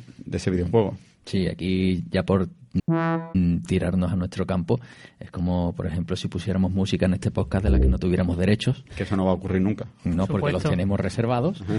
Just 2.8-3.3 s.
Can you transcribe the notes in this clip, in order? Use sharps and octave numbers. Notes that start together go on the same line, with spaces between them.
E3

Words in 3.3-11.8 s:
tirarnos a nuestro campo, es como, por ejemplo, si pusiéramos música en este podcast de la que no tuviéramos derechos. Que eso no va a ocurrir nunca. No, porque los tenemos reservados,